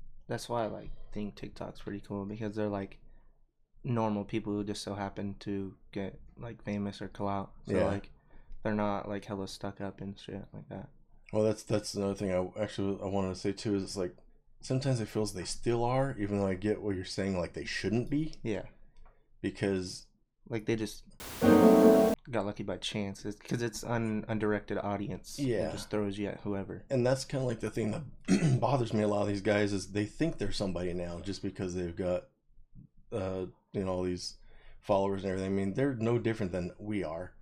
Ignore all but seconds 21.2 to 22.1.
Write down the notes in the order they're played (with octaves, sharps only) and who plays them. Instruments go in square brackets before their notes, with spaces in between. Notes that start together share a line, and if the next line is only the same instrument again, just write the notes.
[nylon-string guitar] F#3 C4 D#4 A4 C5 [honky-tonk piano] A#3
[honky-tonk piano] G3
A3
A3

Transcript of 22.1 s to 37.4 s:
got lucky by chance because it's un undirected audience. Yeah. It just throws you at whoever. and that's kind of like the thing that bothers me a lot of these guys is they think they're somebody now just because they've got uh you know all these followers and everything. I mean, they're no different than we are.